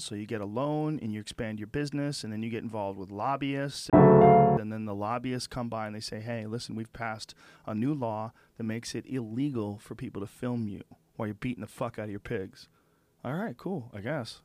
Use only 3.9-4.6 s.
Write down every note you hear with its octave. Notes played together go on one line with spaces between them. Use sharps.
D2 C#3 F#3 A3 E5
F5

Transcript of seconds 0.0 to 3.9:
So you get a loan and you expand your business and then you get involved with lobbyists.